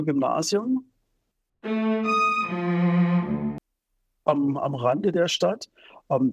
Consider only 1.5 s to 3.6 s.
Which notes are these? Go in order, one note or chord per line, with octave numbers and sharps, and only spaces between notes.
A3
D#6
F3
D2